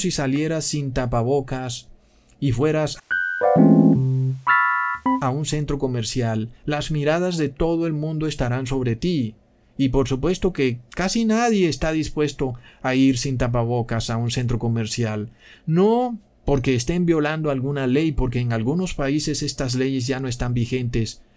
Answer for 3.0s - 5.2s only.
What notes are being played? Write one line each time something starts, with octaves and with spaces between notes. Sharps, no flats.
F#6 G6
B4 C5 D5 F5 F#5
E3 G#3 A3 C4 C#4 F4
C3
B5 C#6 E6 F6 A6 B6
C4 B5